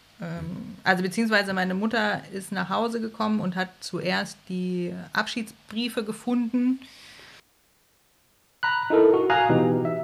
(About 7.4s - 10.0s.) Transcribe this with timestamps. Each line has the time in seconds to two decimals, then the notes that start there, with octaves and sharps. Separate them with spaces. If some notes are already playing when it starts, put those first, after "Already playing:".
8.63 A#5 B5 F#6
8.90 D#4 E4 A4 A#4
9.14 F#4
9.30 F5 G#5 A#5 D#6 F#6
9.49 B2 E3 D#4 G4
9.85 E5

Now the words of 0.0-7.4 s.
Ähm, also beziehungsweise meine Mutter ist nach Hause gekommen und hat zuerst die Abschiedsbriefe gefunden